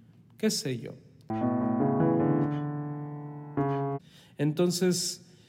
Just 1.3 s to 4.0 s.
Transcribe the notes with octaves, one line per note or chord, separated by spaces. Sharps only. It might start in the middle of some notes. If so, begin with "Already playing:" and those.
Already playing: A2
B2
A2
C#3
E3
D3
C#3